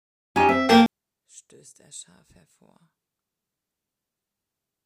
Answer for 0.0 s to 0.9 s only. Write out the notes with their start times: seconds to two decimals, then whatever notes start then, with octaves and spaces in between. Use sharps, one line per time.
0.36 C#4 D#4 G4
0.49 C4 E5
0.69 A#3 A4 G5 A5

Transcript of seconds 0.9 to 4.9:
stößt er scharf hervor.